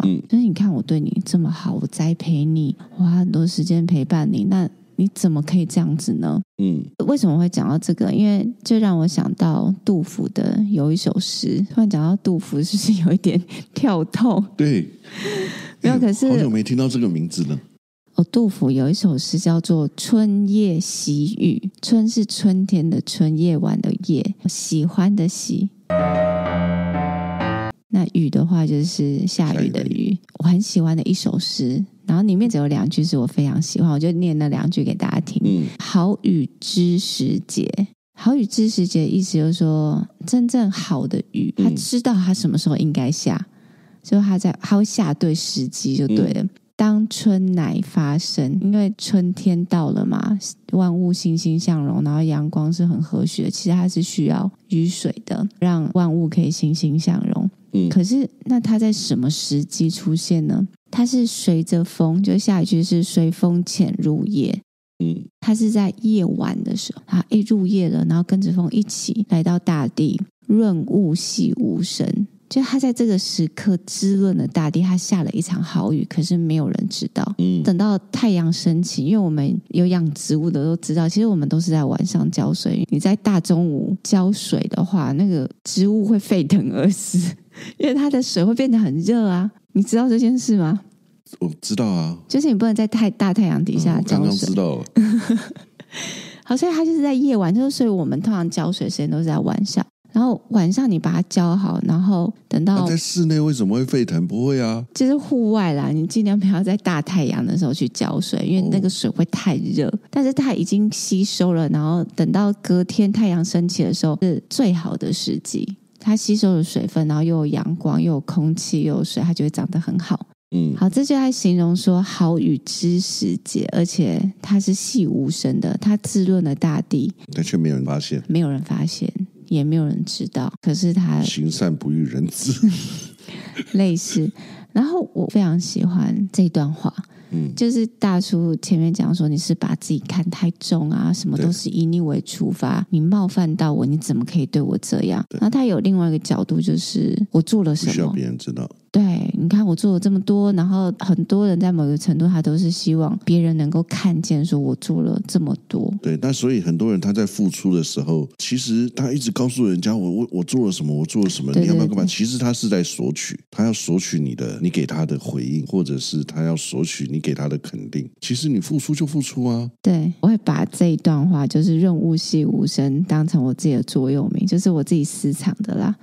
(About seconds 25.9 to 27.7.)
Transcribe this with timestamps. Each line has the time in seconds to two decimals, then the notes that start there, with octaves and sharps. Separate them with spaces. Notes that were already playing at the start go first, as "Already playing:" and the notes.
Already playing: F2 D#5
25.99 D3
26.15 D#5
26.46 F2
26.94 D3
27.40 A2